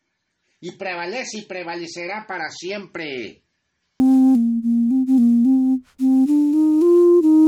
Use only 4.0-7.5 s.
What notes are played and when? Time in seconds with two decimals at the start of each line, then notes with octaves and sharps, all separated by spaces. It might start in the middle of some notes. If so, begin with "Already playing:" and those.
Already playing: C4
4.35 A#3
4.63 A#3
4.91 C4
5.07 C4
5.18 A#3
5.45 C4
6.00 C4
6.27 D4
6.53 D#4
6.82 F4
7.22 D#4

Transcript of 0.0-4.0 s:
y prevalece y prevalecerá para siempre.